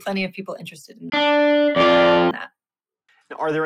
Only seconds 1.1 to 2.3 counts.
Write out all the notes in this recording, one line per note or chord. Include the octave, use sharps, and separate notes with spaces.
D4
F2 F4 D5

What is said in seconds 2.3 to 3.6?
that. Are there